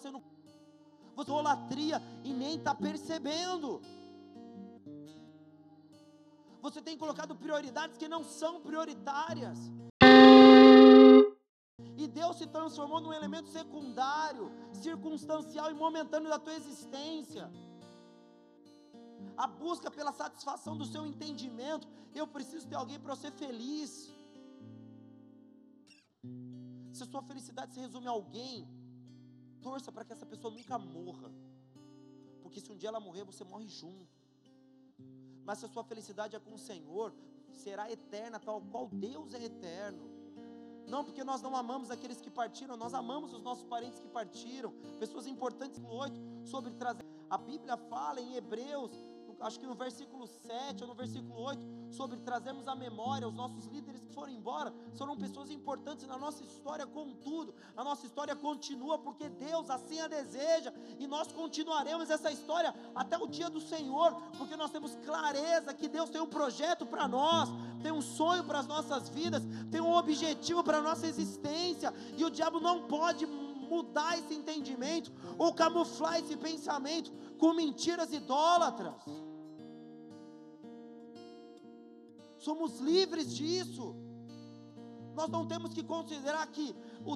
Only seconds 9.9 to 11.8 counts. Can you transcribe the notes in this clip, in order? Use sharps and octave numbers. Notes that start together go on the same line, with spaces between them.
C4 G4 G#4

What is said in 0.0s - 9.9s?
sendo idolatria e nem está percebendo. Você tem colocado prioridades que não são prioritárias.